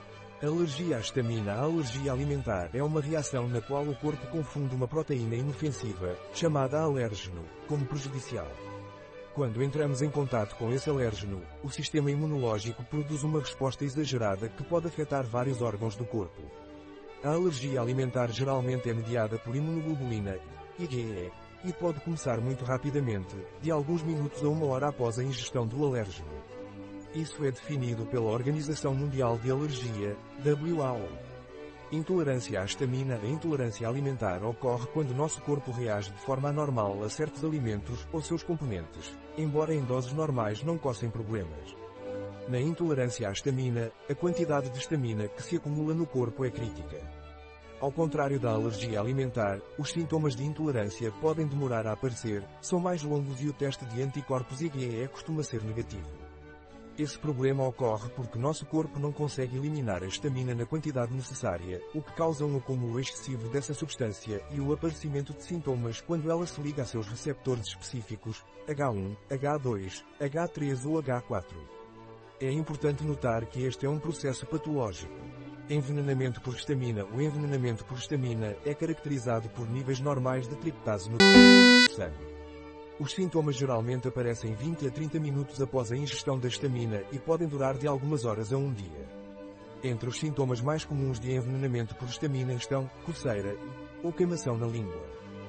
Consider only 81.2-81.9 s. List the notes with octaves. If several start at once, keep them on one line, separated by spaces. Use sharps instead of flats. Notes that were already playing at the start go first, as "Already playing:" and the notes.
Already playing: G3 B4
B3